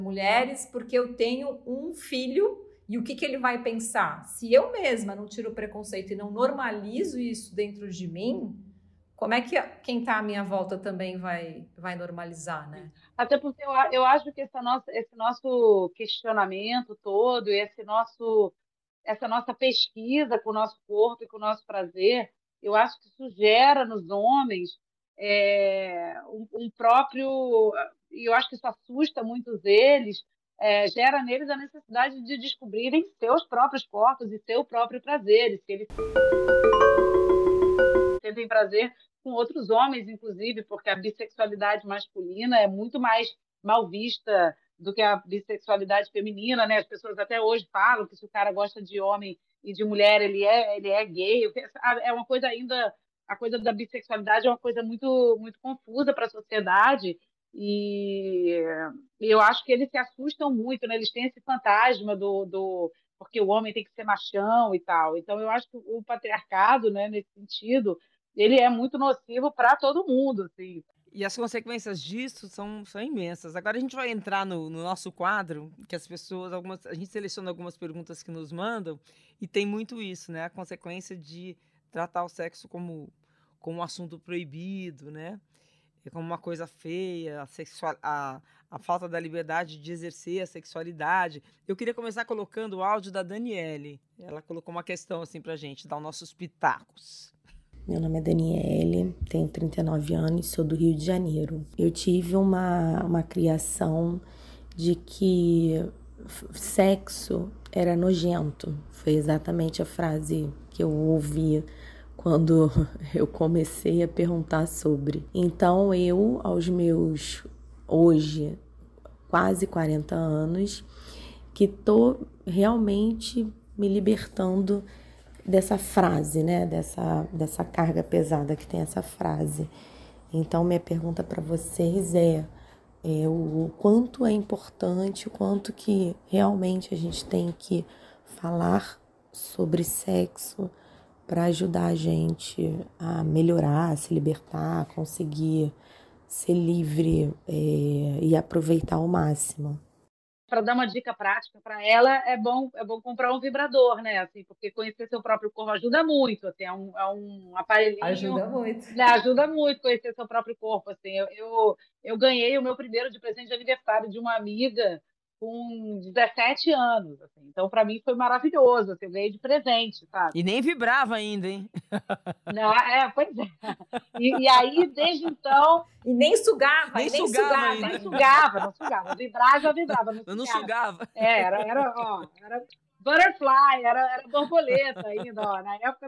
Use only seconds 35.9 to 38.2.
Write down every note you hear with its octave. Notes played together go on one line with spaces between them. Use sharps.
A4
C5
F#4
C5
A4
C6
A4 C#5 C#6
F#4
F#4
F#4
F#4
F#4
C5
F#4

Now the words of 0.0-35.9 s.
mulheres, porque eu tenho um filho e o que, que ele vai pensar? Se eu mesma não tiro o preconceito e não normalizo isso dentro de mim, como é que quem está à minha volta também vai, vai normalizar, né? Até porque eu, eu acho que esse nosso, esse nosso questionamento todo, esse nosso, essa nossa pesquisa com o nosso corpo e com o nosso prazer, eu acho que isso gera nos homens é, um, um próprio. E eu acho que isso assusta muitos deles, é, gera neles a necessidade de descobrirem seus próprios corpos e seu próprio prazer, e se eles